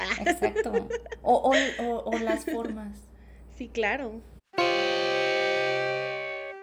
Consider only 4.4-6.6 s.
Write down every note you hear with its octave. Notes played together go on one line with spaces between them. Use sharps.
F4 G4 C5 C#5 D#5